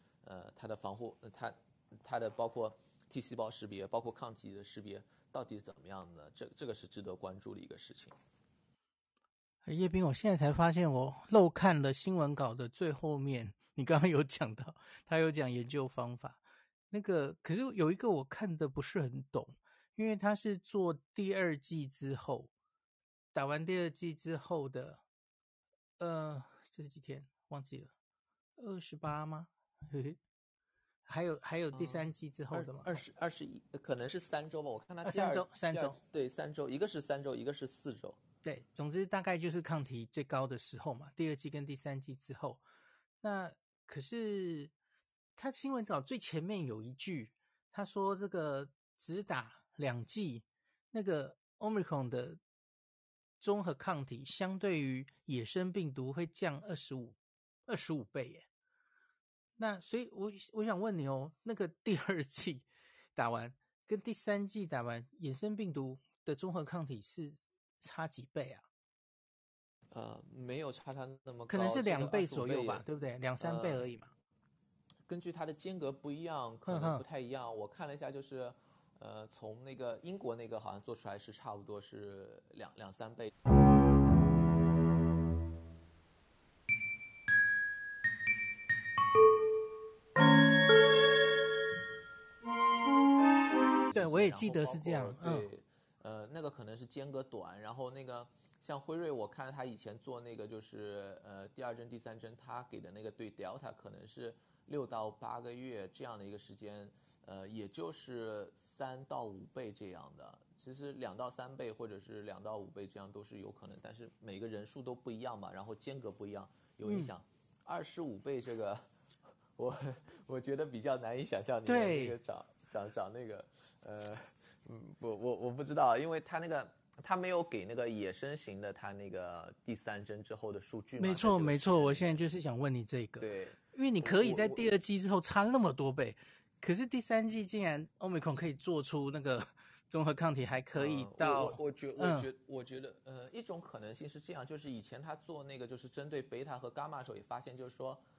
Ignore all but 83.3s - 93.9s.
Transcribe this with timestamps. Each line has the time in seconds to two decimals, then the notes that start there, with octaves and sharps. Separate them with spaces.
83.45 C#2
84.06 E2
86.69 D7
87.28 G#6
88.04 A#6
88.27 D7
88.69 A#6
88.98 C#6
89.15 A4
90.16 D#3 A3 C#4 C#5 G#6 A#6
90.69 A4 F6
92.43 A#3 A#4 C6
92.86 C#4
93.19 D#4 A5
93.52 C4 D#4 G4